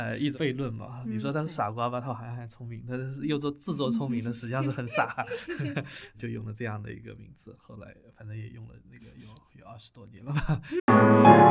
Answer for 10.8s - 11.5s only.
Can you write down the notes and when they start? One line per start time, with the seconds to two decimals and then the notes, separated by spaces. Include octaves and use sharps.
10.88 A2 G#3 B3
11.25 D3 F#3 A3 D4 F4 G#5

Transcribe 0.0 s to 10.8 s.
呃，一直悖论嘛。你说他是傻瓜吧，他好像还聪明；他是又做自作聪明的， 实际上是很傻，就用了这样的一个名字。后来反正也用了那个有有二十多年了吧。